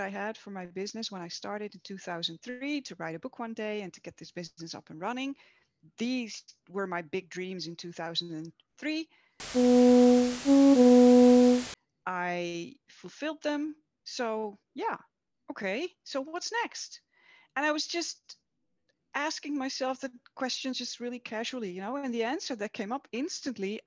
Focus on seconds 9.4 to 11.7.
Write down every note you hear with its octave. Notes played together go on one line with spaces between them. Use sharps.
B3
C#4
B3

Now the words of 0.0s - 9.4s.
I had for my business when I started in 2003 to write a book one day and to get this business up and running, these were my big dreams in 2003.